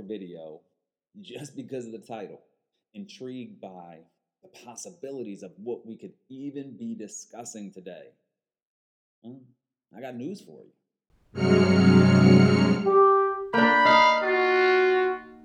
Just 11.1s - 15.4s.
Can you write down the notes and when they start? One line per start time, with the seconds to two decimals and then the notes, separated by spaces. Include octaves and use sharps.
11.32 G2 C3 F#3 G#3 F6 C#7
12.85 G4
13.54 A#3 D4 G5 B5
13.85 D#4 F5
14.23 F4 F#4